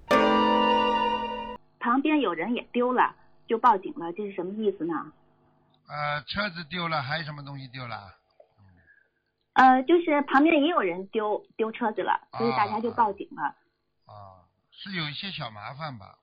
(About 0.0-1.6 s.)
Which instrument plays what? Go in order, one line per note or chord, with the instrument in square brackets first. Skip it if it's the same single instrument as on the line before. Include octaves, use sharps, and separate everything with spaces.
[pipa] C3 D#3 [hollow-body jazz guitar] A3 C4 [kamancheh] B4 A#5 [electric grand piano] D5